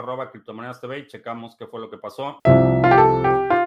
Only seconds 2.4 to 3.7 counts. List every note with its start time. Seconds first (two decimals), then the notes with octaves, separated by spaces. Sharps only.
2.45 C2 C3 F3 E5
2.84 F4
2.91 G4
2.98 A4
3.24 G4
3.50 F4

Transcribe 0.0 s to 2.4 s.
arroba criptomonedas TV y checamos qué fue lo que pasó.